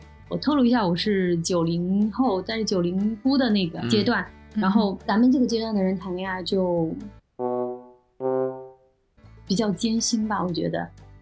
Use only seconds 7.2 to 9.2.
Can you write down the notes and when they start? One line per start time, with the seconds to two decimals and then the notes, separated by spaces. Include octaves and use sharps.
7.39 B2
8.21 C3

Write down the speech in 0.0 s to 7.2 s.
我透露一下，我是九零后，但是九零初的那个阶段，嗯然后咱们这个阶段的人谈恋爱就